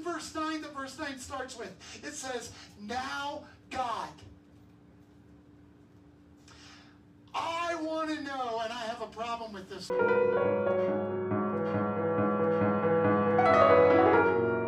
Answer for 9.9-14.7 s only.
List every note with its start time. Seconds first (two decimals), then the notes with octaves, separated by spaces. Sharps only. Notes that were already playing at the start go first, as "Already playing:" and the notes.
Already playing: F#3 B4
9.99 G#2 A#4
10.08 B4
10.23 F#3
10.33 B4
10.37 C#5
10.44 G#2
10.66 F#3 C#5
10.88 G#2
11.09 F#3
11.31 G#2
11.53 E3
11.74 G#2
11.96 E3
12.18 G#2
12.39 E3
12.61 G#2
12.83 E3
13.04 G#2
13.26 E3
13.38 F#5
13.46 F#2 E5
13.54 D#5
13.61 C#5
13.70 E3 B4
13.90 F#2 E4
13.98 F#4
14.06 G#4
14.13 F#3 A#4
14.35 A#2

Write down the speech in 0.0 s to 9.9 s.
verse 9 that verse 9 starts with. It says, now God. I want to know, and I have a problem with this